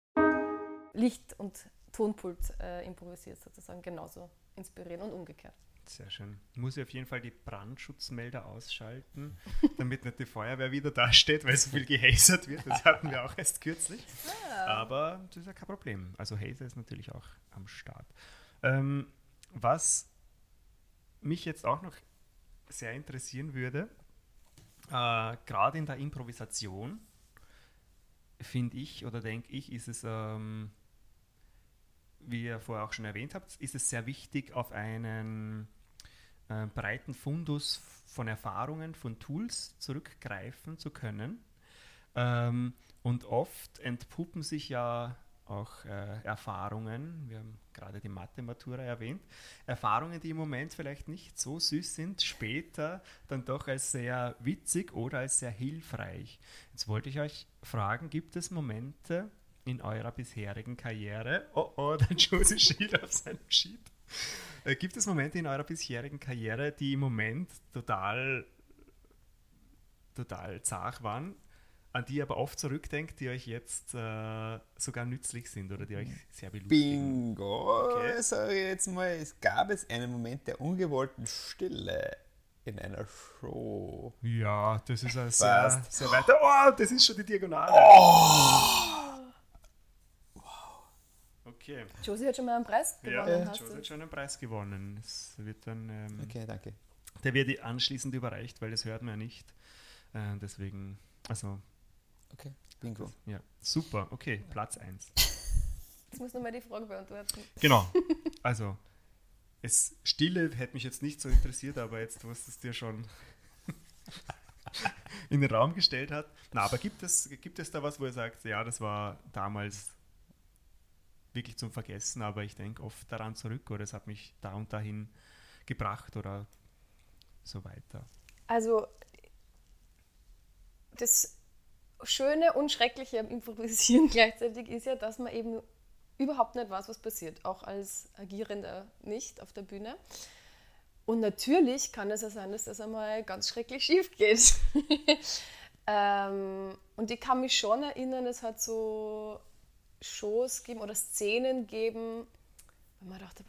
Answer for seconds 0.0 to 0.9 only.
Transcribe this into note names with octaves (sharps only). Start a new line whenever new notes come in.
D#4 G#4